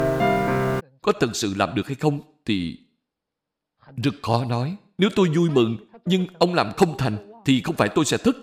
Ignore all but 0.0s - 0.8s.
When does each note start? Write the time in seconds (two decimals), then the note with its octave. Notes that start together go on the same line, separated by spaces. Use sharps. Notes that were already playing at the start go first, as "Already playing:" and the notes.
Already playing: C3 D#3 E5
0.20 G3 F5
0.47 C3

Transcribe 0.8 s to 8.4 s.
Có thật sự làm được hay không thì rất khó nói. Nếu tôi vui mừng, nhưng ông làm không thành, thì không phải tôi sẽ thất